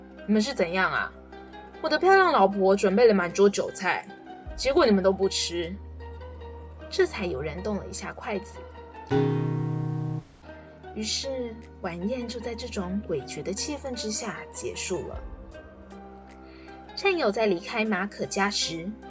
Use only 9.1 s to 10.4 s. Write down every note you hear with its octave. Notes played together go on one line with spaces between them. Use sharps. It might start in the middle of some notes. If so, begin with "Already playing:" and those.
B2 D#3 C#4 G#4 G5